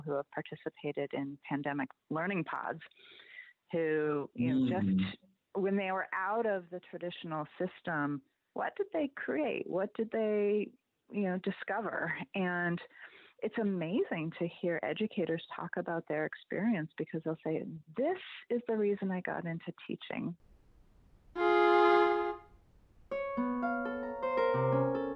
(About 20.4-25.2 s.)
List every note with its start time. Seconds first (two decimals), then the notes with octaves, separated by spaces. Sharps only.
21.38 F4 G#4
23.11 C#5
23.37 B3
23.62 F5
23.85 A4
24.03 A#5
24.22 C5
24.37 A#4
24.54 C3
24.72 C#4
24.95 A4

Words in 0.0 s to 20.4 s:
who have participated in pandemic learning pods, who, you know, mm. just when they were out of the traditional system, what did they create? What did they, you know, discover? And it's amazing to hear educators talk about their experience because they'll say, This is the reason I got into teaching.